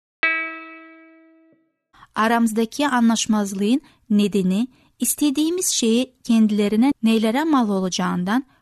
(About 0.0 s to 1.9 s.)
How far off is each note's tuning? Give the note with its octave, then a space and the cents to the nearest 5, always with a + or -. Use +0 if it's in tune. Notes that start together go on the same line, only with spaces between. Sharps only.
E4 -30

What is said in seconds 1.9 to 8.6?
aramızdaki anlaşmazlığın nedeni istediğimiz şeyi kendilerine nelere mal olacağından